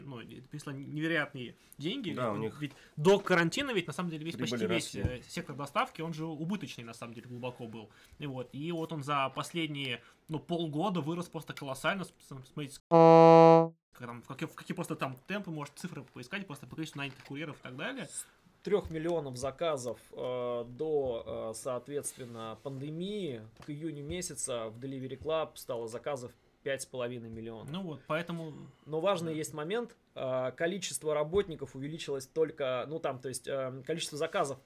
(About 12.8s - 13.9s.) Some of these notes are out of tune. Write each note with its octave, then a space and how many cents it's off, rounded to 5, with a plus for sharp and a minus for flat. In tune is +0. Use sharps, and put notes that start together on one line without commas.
E3 -5